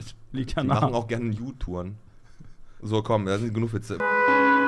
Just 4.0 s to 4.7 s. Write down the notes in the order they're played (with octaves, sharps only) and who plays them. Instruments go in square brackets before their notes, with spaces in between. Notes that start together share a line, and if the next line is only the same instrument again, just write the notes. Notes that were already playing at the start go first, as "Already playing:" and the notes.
Already playing: [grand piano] G#3 [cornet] B4
[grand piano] C#4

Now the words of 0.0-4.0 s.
Liegt ja Die nach. machen auch gerne U-Touren. So, komm, da sind genug Witze.